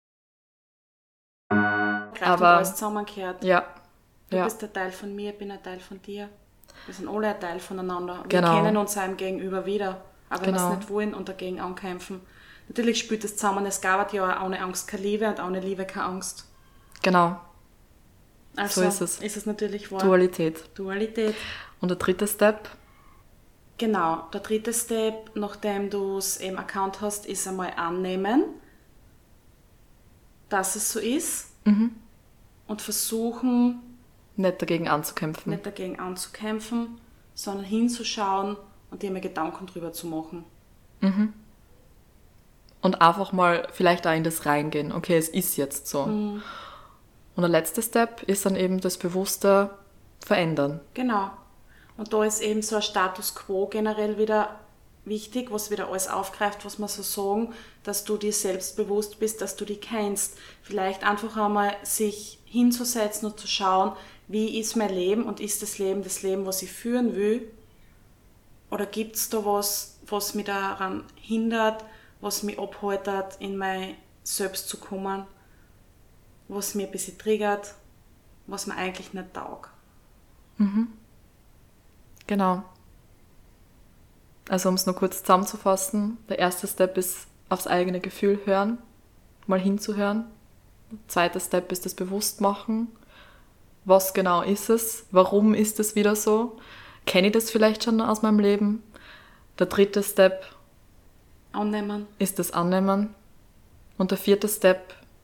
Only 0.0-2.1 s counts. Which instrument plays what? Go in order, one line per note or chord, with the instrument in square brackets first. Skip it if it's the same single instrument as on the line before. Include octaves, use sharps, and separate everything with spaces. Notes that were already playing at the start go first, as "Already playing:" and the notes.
[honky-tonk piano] G#2 [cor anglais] F#5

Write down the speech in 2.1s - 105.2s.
greift Aber- und alles zusammengehört. ja. Du ja. bist ein Teil von mir, ich bin ein Teil von dir. Wir sind alle ein Teil voneinander. Wir Genau. kennen uns einem Gegenüber wieder. Aber Genau. es nicht wollen und dagegen ankämpfen. Natürlich spielt das zusammen. Es gab ja auch ohne Angst keine Liebe und ohne Liebe keine Angst. Genau, Also So ist es. Ist es natürlich wahr. Dualität. Dualität. Und der dritte Step, Genau. Der dritte Step, nachdem du es eben erkannt hast, ist einmal annehmen, dass es so ist. Mhm. Und versuchen, nicht dagegen anzukämpfen. nicht dagegen anzukämpfen, sondern hinzuschauen und dir mal Gedanken drüber zu machen. Und einfach mal vielleicht auch in das reingehen. Okay, es ist jetzt so. Mhm. Und der letzte Step ist dann eben das bewusste Verändern. Genau. Und da ist eben so ein Status quo generell wieder wichtig, was wieder alles aufgreift, was wir so sagen, dass du dir selbstbewusst bist, dass du dich kennst. Vielleicht einfach einmal sich hinzusetzen und zu schauen, wie ist mein Leben und ist das Leben das Leben, was ich führen will? Oder gibt es da was, was mich daran hindert, was mich abhaltet, in mein Selbst zu kommen, was mir ein bisschen triggert, was mir eigentlich nicht taugt? Mhm. Genau. Also um es nur kurz zusammenzufassen, der erste Step ist aufs eigene Gefühl hören, mal hinzuhören. Der zweite Step ist das Bewusstmachen. Was genau ist es? Warum ist es wieder so? Kenne ich das vielleicht schon aus meinem Leben? Der dritte Step Annehmen. ist das Annehmen. Und der vierte Step